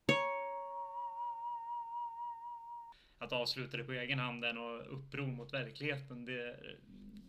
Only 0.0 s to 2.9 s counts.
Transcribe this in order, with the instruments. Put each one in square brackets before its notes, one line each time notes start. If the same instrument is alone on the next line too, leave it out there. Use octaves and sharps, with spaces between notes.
[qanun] C#5 [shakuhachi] A#5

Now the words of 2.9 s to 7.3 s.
att avsluta det på egen hand är något uppror mot verkligheten. Det är